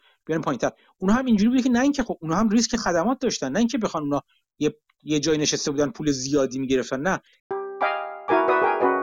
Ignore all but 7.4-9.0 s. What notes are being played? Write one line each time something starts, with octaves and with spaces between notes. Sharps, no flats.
G4
D#5 F5 G5 G#5 B5 D6
E4 F#4 A#4 G#5 D6
F#4 B4 D5 E5 D#6
G#4 A#4 G5 G#5
C#4 F#4 B4 D#5